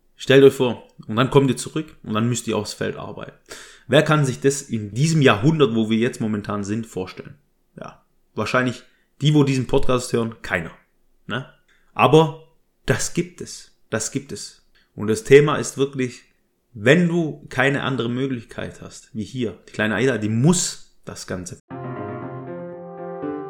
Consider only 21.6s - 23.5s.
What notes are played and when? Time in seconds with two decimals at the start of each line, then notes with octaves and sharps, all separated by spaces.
21.70 C3 F4
21.84 B2
21.96 G#2
22.08 B2
22.22 C3
22.47 F3
22.59 F3
22.72 F3 G4
22.97 F3
23.22 D3